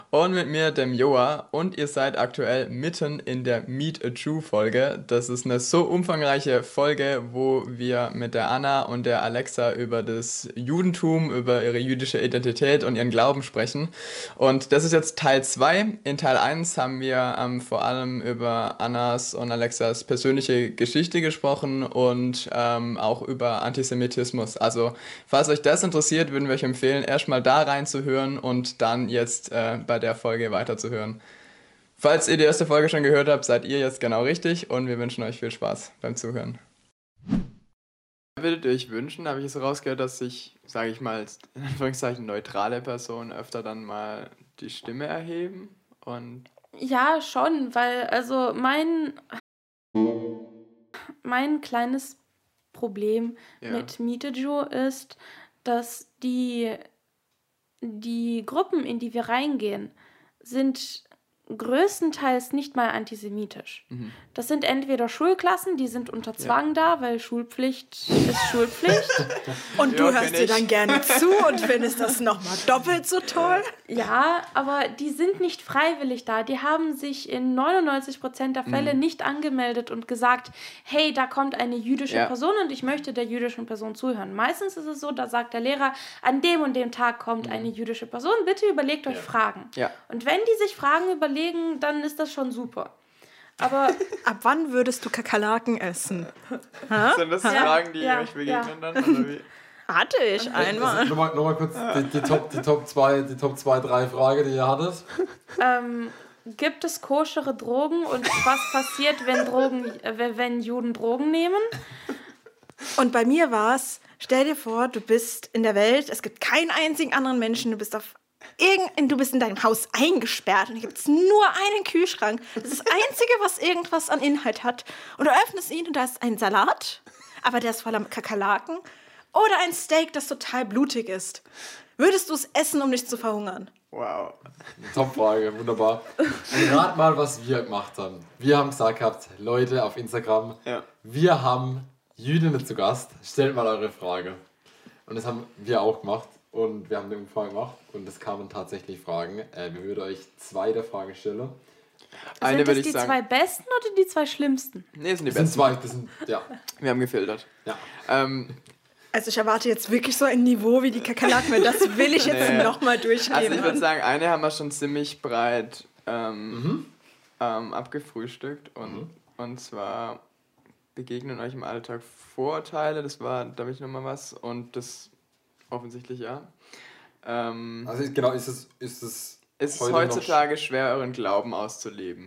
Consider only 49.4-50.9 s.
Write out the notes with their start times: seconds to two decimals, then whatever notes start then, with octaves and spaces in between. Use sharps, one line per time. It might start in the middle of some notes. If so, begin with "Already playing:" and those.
49.95 A2
50.05 A#2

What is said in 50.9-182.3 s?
mein kleines Problem Ja. mit Mieteju ist, dass die, die Gruppen, in die wir reingehen, sind größtenteils nicht mal antisemitisch. Mhm. Das sind entweder Schulklassen, die sind unter Zwang da, weil Schulpflicht ist Schulpflicht. Und du Ja, hörst dir dann gerne zu und findest das nochmal doppelt so toll. Ja, aber die sind nicht freiwillig da. Die haben sich in 99% der Fälle Mhm. nicht angemeldet und gesagt, hey, da kommt eine jüdische Ja. Person und ich möchte der jüdischen Person zuhören. Meistens ist es so, da sagt der Lehrer, an dem und dem Tag kommt eine jüdische Person, bitte überlegt euch Fragen. Mhm. Ja. Und wenn die sich Fragen überlegen, dann ist das schon super. Aber Ab wann würdest du Kakerlaken essen? sind das Fragen, die ja, euch begegnen ja. dann? Oder wie? Hatte ich einmal. Nochmal, nochmal kurz die, die Top, die Top 2, die Top 2, 3 Frage, die ihr hattet. ähm, gibt es koschere Drogen und was passiert, wenn, Drogen, äh, wenn Juden Drogen nehmen? Und bei mir war es, stell dir vor, du bist in der Welt, es gibt keinen einzigen anderen Menschen, du bist auf irgend, du bist in deinem Haus eingesperrt und hier gibt es nur einen Kühlschrank. Das ist das Einzige, was irgendwas an Inhalt hat. Und du öffnest ihn und da ist ein Salat, aber der ist voller Kakerlaken. Oder ein Steak, das total blutig ist. Würdest du es essen, um nicht zu verhungern? Wow. Top-Frage, wunderbar. Und rat mal, was wir gemacht haben. Wir haben gesagt gehabt, Leute auf Instagram, Ja. wir haben Jüdinnen zu Gast, stellt mal eure Frage. Und das haben wir auch gemacht. Und wir haben den Umfang gemacht und es kamen tatsächlich Fragen. Äh, wir würden euch zwei der Fragen stellen. Eine sind würde das ich die sagen. zwei besten oder die zwei schlimmsten? Nee, das sind die Das sind besten. zwei, das sind, ja. Wir haben gefiltert. ja. Ähm, Also ich erwarte jetzt wirklich so ein Niveau wie die Kakerlaken, weil das will ich jetzt Nee. nochmal also ich würde sagen, eine haben wir schon ziemlich breit ähm, ähm, abgefrühstückt. Und, und zwar begegnen euch im Alltag Vorurteile. Das war, da habe ich nochmal was. Und das offensichtlich ja. Ähm, Also genau, ist es, ist es es ist heutzutage schwer, euren Glauben auszuleben.